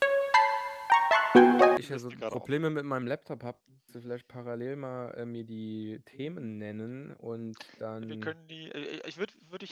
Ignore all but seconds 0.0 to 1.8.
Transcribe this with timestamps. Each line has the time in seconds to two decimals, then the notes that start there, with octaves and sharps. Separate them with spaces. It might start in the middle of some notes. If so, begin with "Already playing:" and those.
0.02 C#5
0.34 A5 B5 G6 B6 C7
0.90 G5 A#5 C#6
1.11 E5 A5 C6 C#6 F#6
1.35 B3 F#4 G5 G#5
1.59 F#4 C#5 D#5 G#5